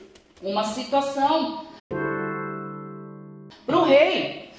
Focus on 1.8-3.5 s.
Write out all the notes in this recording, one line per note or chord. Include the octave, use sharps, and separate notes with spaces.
D3 G3 E4 F#4 A4 C5